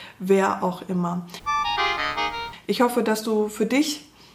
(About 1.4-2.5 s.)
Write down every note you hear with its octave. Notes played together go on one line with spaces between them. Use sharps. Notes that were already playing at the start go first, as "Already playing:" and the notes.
A5 D6
G#5 A#5
F4 G4 G#4
D3 D#5
A#3 D#4 G#4
A#4